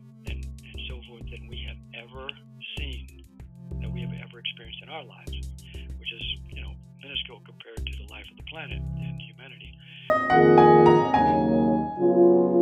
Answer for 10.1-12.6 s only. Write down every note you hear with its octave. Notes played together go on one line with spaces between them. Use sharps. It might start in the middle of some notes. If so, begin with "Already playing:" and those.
Already playing: D#5
F2 D#3 A#3 F4 G#4 F#5
G#5
A#5
D#2 C#3 F#3 A#3 D#4 G#5
C#3 F#3 B3 F4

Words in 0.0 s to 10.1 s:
and, and so forth than we have ever seen, that we have ever experienced in our lives, which is, you know, minuscule compared to the life of the planet and humanity.